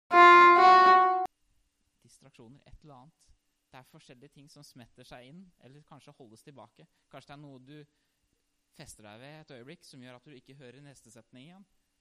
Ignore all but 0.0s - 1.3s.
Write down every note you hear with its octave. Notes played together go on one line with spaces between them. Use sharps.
F4
F#4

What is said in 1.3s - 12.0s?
distraksjoner, et eller annet. Det er forskjellige ting som smetter seg inn, eller kanskje holdes tilbake. Kanskje det er noe du fester deg ved et øyeblikk som gjør at du ikke hører neste setning igjen.